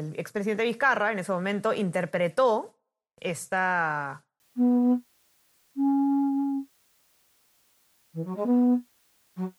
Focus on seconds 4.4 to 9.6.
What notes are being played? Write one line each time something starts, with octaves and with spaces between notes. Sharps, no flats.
B3
C#4
E3
F#3
G#3
B3
F#3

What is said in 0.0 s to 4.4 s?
el expresidente Vizcarra en ese momento interpretó esta